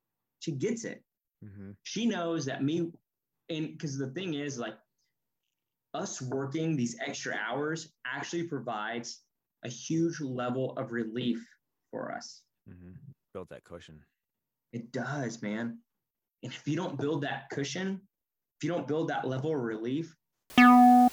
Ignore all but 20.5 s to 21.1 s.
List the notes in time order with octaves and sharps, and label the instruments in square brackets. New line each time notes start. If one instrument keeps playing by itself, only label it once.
[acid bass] B3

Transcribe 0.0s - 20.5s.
she gets it Mhm. she knows that me and because the thing is like us working these extra hours actually provides a huge level of relief for us Mhm. Build that cushion. it does man and if you don't build that cushion if you don't build that level of relief